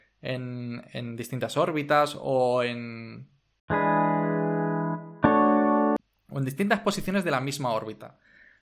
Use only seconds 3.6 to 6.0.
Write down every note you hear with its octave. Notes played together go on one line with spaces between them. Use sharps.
E3 G#3 D4 G#4 B4
A3 D4 F#4 A4 C#5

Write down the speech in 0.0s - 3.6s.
en, en distintas órbitas o en.